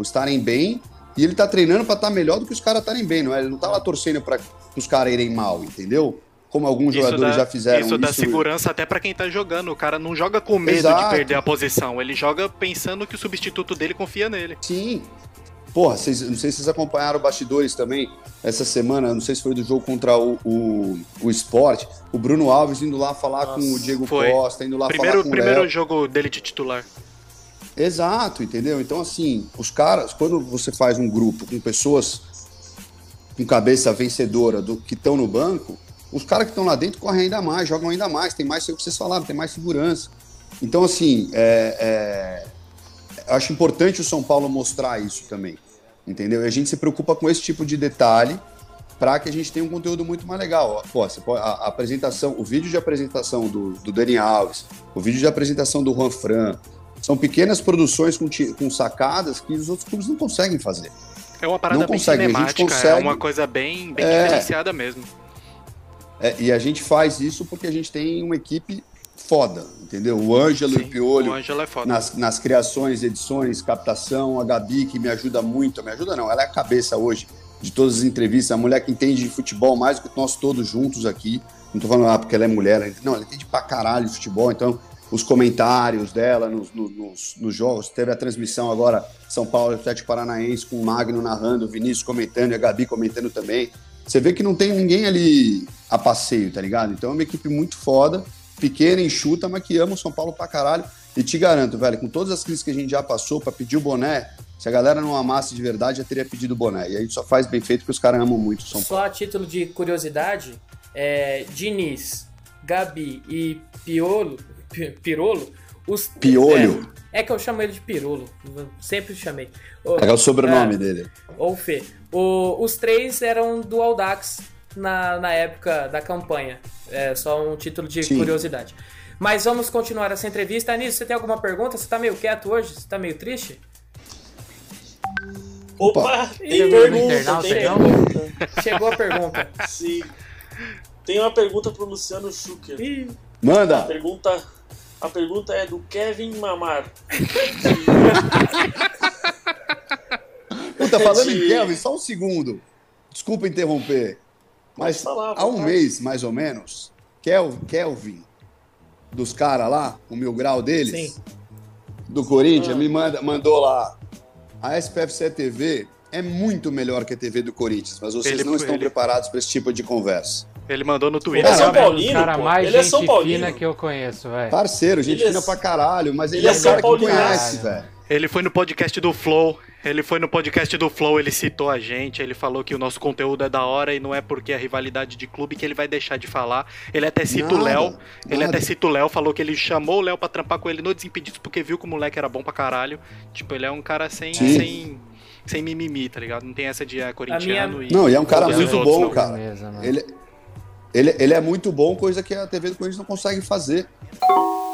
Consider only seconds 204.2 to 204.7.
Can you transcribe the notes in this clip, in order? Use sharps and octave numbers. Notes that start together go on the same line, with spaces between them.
F#5
G4
E4